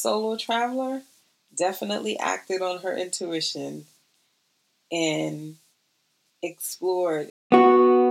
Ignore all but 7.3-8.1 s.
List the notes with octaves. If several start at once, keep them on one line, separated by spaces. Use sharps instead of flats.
B3 F#4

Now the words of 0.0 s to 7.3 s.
solo traveler definitely acted on her intuition and explored